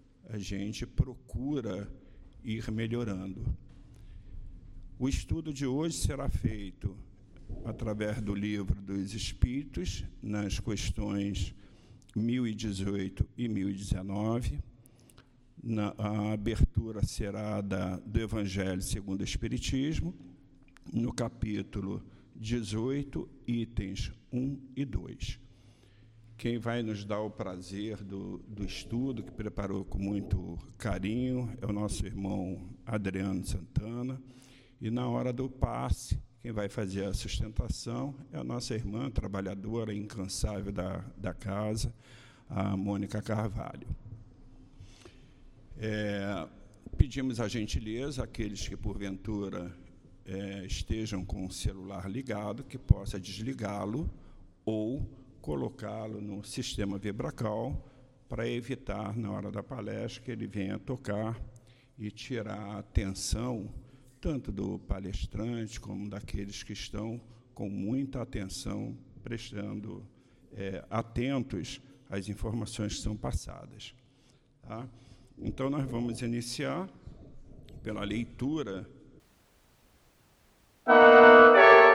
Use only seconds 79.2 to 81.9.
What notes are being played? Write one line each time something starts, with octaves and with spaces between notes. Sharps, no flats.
A#3 B3 D#4 E5 F#5
G4 A4 A#4 C#5 D5 E5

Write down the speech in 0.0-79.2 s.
a gente procura ir melhorando. O estudo de hoje será feito através do livro dos Espíritos, nas questões 1018 e 1019. Na, a abertura será da, do Evangelho segundo o Espiritismo, no capítulo 18, itens 1 e 2. Quem vai nos dar o prazer do, do estudo, que preparou com muito carinho, é o nosso irmão Adriano Santana. E na hora do passe, quem vai fazer a sustentação é a nossa irmã, trabalhadora incansável da, da casa, a Mônica Carvalho. É, pedimos a gentileza àqueles que, porventura, é, estejam com o celular ligado, que possa desligá-lo ou colocá-lo no sistema vibracal para evitar, na hora da palestra, que ele venha tocar e tirar a atenção tanto do palestrante como daqueles que estão com muita atenção, prestando é, atentos às informações que são passadas. Tá? Então, nós vamos iniciar pela leitura